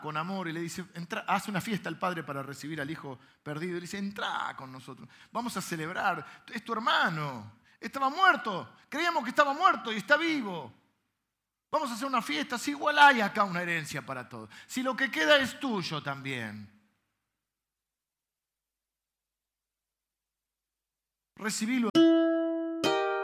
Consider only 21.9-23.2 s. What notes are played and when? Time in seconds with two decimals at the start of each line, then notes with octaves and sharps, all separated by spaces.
21.95 E4
22.84 G4 A#4 D#5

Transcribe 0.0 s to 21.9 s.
con amor y le dice, hace una fiesta al padre para recibir al hijo perdido. Y le dice, entra con nosotros, vamos a celebrar, es tu hermano, estaba muerto, creíamos que estaba muerto y está vivo. Vamos a hacer una fiesta, si igual hay acá una herencia para todos. Si lo que queda es tuyo también. Recibilo